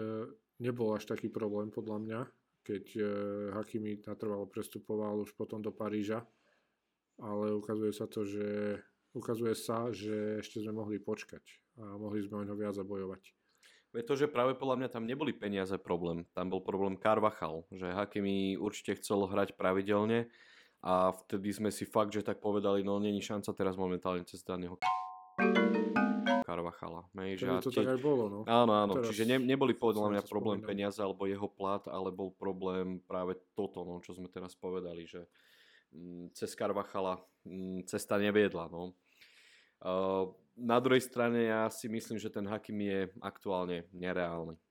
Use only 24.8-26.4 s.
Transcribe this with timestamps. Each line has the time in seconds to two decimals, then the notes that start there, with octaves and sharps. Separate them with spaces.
24.82 F#5 G#5 A#5 C6
25.39 G3 A#3 F#4 G4 A4
25.55 G3 A3 E4 A#4 D5
25.74 D#4 A4
25.96 G#3 B3 C4 G#5
26.26 B3 C#5 F5 A#5 B5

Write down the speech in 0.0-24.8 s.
nebol až taký problém podľa mňa, keď e, Hakimi natrvalo prestupoval už potom do Paríža, ale ukazuje sa to, že ukazuje sa, že ešte sme mohli počkať a mohli sme o ňo viac zabojovať. Je to, že práve podľa mňa tam neboli peniaze problém. Tam bol problém Carvachal, že Hakimi určite chcel hrať pravidelne a vtedy sme si fakt, že tak povedali, no není šanca teraz momentálne cez daného